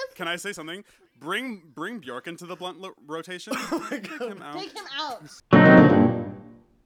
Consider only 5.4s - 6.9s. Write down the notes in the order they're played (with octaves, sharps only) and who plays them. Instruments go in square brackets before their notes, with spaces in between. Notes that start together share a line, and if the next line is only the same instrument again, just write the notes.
[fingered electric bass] A#2 D3 [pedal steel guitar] F#3 C4 D#4
[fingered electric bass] C3 D#3
A#2 D3
G2 A#2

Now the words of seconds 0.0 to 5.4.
Can I say something? Bring bring Bjork into the blunt lo- rotation. Oh Take him out. Take him out.